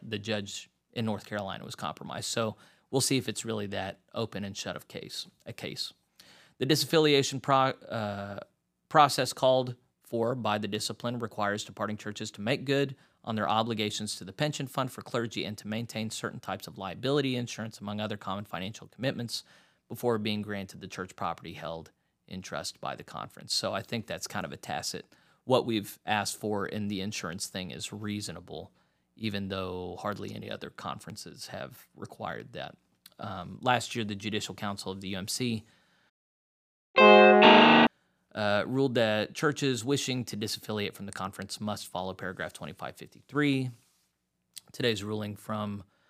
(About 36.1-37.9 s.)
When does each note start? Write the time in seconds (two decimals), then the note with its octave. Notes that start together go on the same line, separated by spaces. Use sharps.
36.98 G#3 F#4 C5
37.43 A#3 D#4 A4